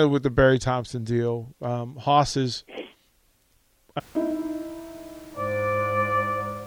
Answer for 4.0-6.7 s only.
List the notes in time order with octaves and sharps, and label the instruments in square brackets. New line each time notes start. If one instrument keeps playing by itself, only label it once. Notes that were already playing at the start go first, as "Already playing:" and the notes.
[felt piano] D#4 E4
[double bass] G#2 [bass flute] C5 [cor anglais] D5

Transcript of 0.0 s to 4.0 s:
of with the Barry Thompson deal. Um, Haas is, I